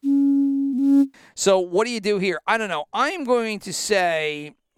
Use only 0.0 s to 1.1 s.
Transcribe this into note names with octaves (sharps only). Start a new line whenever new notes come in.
C#4
B3
C#4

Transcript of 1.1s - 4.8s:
So, what do you do here? I don't know. I'm going to say